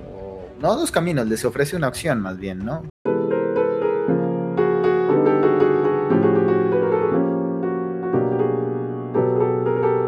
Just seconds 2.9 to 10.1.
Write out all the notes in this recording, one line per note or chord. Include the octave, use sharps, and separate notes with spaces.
C3 E3 G#3 B3 A4 B4
A#4 C5
A4 B4
G#4 A#4
C#3 F3 A#3
F#4 G#4
F#4 G#4
D3 G3 B3 D#4 G4 A4
G4 A4
F#4 G#4
F#4 G#4
F#4 G#4
A2 F3 A3 C#4 G4
F#4 G#4
G4
F#4
B4
A#4
A4
G#4
F3 A#3 C#4 G4
F#4
F#4
B2 F#3 A#3 D4 G4
G4
F#4 G#4
B2 F#3 B3 G4 A4
G#4
G4 A4
G#4 A#4
A#4
G4 A4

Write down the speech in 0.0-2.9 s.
no dos caminos, les ofrece una opción más bien, ¿no?